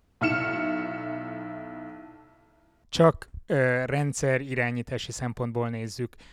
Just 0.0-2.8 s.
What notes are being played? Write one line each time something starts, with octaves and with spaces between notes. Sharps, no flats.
B1 E4 F6 C#7 E7